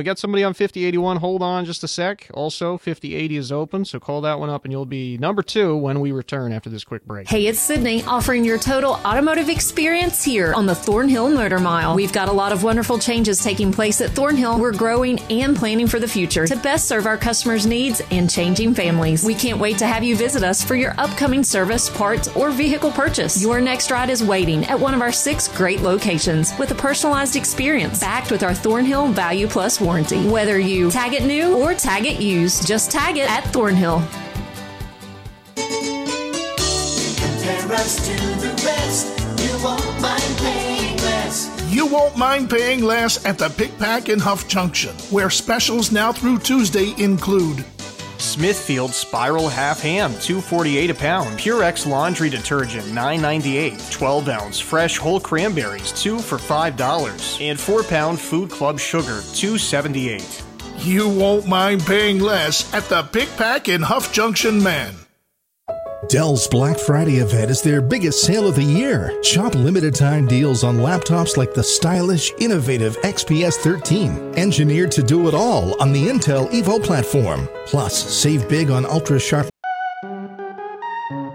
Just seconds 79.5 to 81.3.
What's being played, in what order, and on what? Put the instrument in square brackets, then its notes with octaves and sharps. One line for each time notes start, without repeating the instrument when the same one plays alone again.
[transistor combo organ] F#5
G3
G4
G#4
A#5
C#3